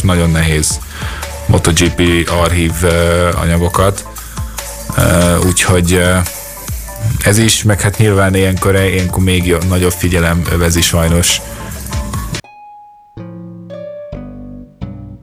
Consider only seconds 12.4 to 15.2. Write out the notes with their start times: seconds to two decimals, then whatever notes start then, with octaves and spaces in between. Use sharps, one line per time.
12.44 G#5
13.17 A2 F3
13.70 C#5 D5
14.12 G1 C#3 B3
14.81 B1 G2 F#3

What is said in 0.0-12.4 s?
nagyon nehéz. MotoGP archív anyagokat, úgyhogy ez is, meg hát nyilván ilyenkor, ilyenkor még nagyobb figyelem övezi sajnos.